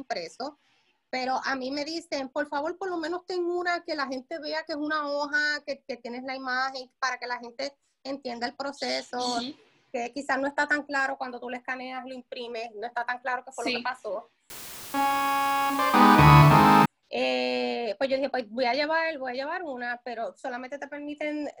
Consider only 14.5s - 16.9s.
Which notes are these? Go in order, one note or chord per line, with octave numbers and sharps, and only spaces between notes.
C#4
C5 D5
G#3 B3 D#4 G4
D2 D3 E4 C#6 D#6
D#3 G#3 A#3 C4 A4